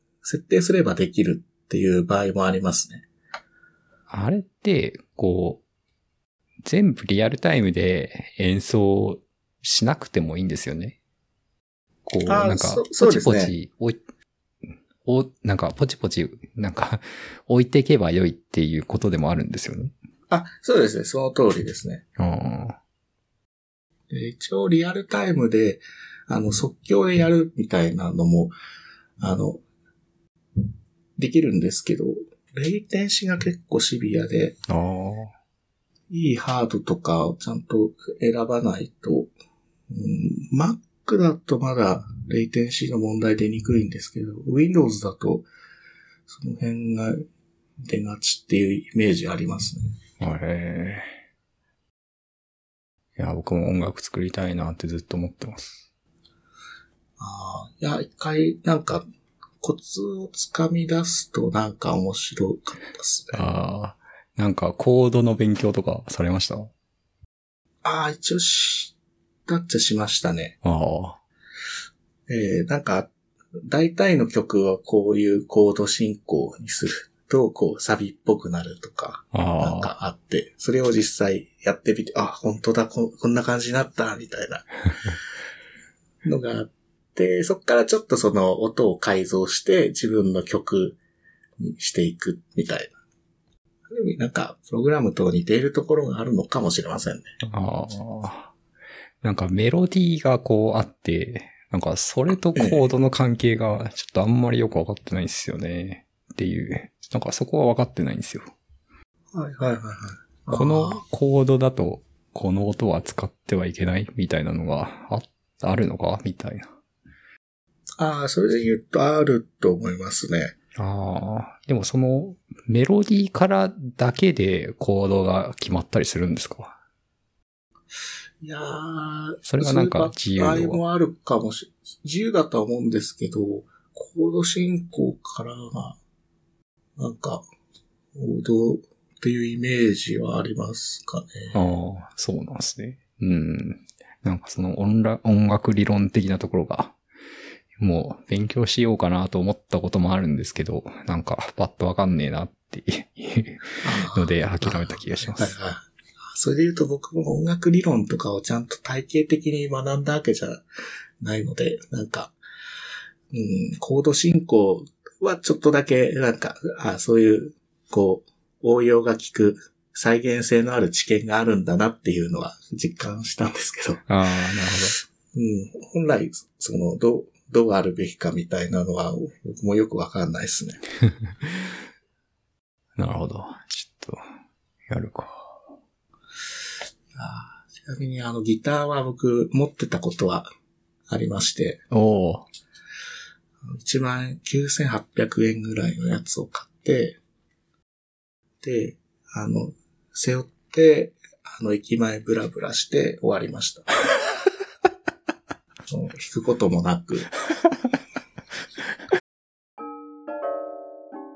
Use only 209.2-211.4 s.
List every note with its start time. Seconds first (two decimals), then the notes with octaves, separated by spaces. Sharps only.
209.78 D4 A#4 G#5
210.27 D#4 B4 D5 F5 A5
210.42 G4 A#4 C#5 D5 E5 F5
211.12 C#4 D#4 G4